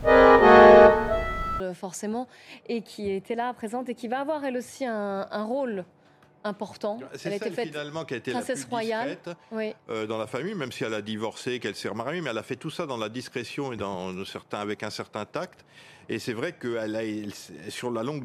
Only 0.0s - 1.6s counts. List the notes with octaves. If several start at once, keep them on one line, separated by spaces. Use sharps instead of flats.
C4 G#4 A#4 B4 D5 D#5
G#3 A#3 F#4 G#4 A4 D#5
E5